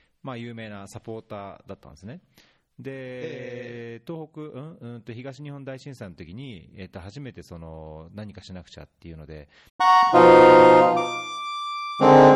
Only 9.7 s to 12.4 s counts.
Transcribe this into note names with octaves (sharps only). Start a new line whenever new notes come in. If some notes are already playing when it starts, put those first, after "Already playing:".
F#5 A#5 C#6
B2 F3 D#4 F4
D6
D3 D#3 G#3 C4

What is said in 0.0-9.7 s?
まあ、有名なサポーターだったんですね。で、えー、東北、うんうんと東日本大震災の時に、えー、と初めてその何かしなくちゃっていうので、